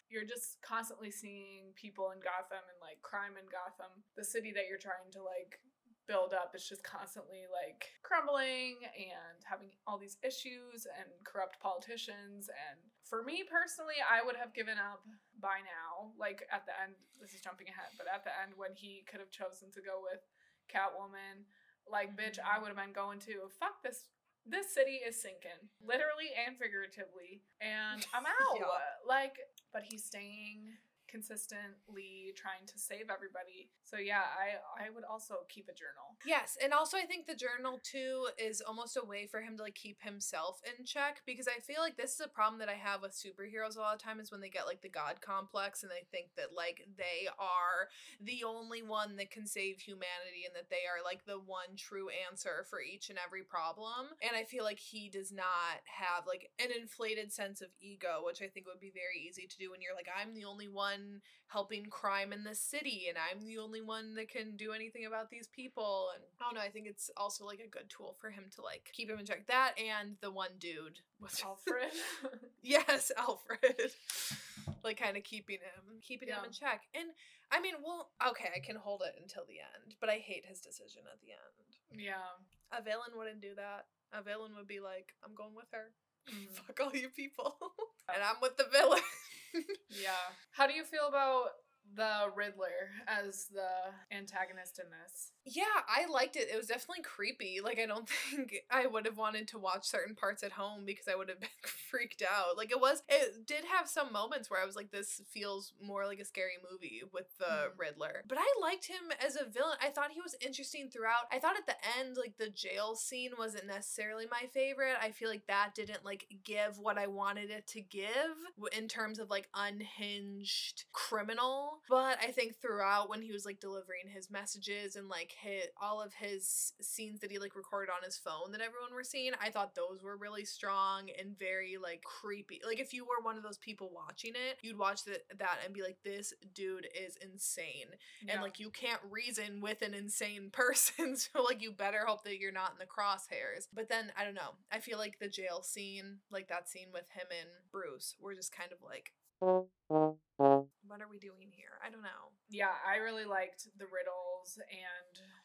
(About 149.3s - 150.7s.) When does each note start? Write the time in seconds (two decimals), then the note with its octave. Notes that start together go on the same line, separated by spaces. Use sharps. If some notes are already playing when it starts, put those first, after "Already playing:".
149.42 F#3
149.90 D#3
150.40 C#3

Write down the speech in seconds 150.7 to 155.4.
what are we doing here? I don't know. Yeah, I really liked the riddles and